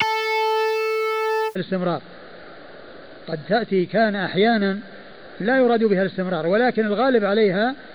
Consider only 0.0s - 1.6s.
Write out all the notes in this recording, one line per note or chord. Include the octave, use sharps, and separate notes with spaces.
A4